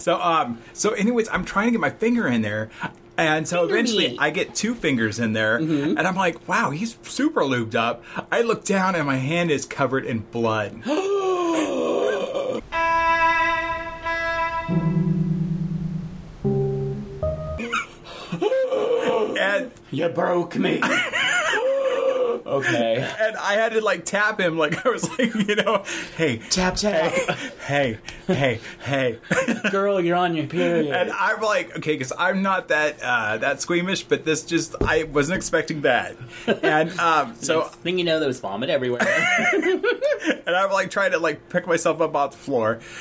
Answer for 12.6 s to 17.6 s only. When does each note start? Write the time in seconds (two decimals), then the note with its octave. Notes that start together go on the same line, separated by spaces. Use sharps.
12.72 E4
14.03 E4
14.69 D#3 E3 F#3
16.44 C#3 G#3 G4
17.22 D#2 D#5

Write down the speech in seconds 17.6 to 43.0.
and You broke me. okay. and I had to like tap him like I was like, you know, hey, Tap tap. hey, hey, hey. Girl, you're on your period. And I'm like, okay, because I'm not that uh, that squeamish, but this just I wasn't expecting that. And um, so Next thing you know, there was vomit everywhere. and I'm like trying to like pick myself up off the floor,